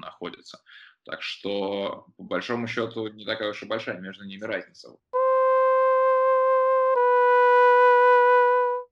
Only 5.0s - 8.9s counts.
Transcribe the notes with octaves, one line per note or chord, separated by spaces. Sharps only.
C5
B4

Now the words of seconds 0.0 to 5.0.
находится. Так что, по большому счету, не такая уж и большая между ними разница